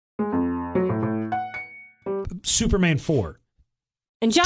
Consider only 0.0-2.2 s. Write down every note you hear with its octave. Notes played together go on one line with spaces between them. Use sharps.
G#3
F2
F#3
A2
A2
F#5
C#7
G3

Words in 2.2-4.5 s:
Superman four. And John